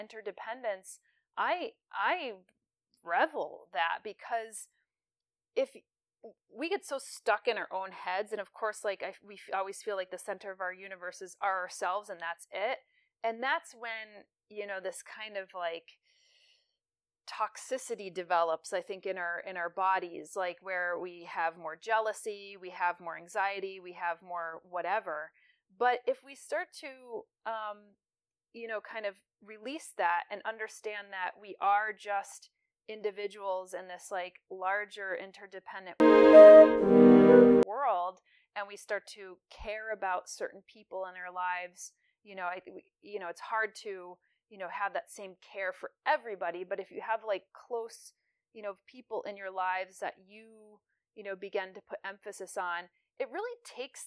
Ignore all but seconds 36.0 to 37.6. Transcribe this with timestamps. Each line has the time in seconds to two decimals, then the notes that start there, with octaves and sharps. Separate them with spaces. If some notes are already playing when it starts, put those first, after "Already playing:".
Already playing: A#3 D#4 G#4 C5
36.33 D#5
36.80 D#3 G3 B3
37.27 B4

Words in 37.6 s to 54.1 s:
world and we start to care about certain people in our lives. You know i you know it's hard to you know have that same care for everybody but if you have like close you know people in your lives that you you know begin to put emphasis on it really takes